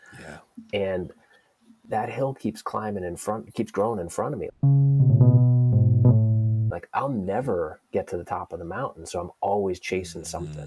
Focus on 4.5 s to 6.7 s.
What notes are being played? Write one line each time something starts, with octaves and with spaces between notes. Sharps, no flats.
C#3
B2
A2
B2
G#2
B2
A2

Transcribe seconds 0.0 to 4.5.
Yeah. yeah. And that hill keeps climbing in front, keeps growing in front of me.